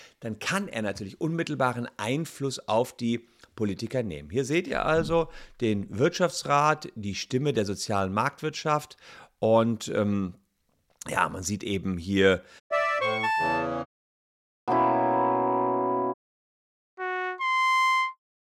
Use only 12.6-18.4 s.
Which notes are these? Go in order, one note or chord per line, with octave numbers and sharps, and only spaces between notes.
D5 E5
A2 C5 C#6
A5
E2 C#3 E3
B2 A#3 C#4 E4
F#4
C6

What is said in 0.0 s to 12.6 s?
dann kann er natürlich unmittelbaren Einfluss auf die Politiker nehmen. Hier seht ihr also den Wirtschaftsrat, die Stimme der sozialen Marktwirtschaft und ähm, ja, man sieht eben hier,